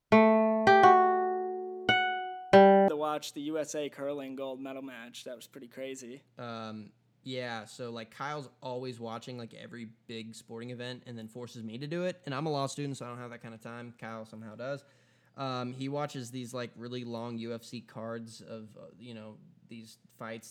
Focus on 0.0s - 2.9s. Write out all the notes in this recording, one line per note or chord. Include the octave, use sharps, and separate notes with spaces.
A3
G4
F#4
F#5
G3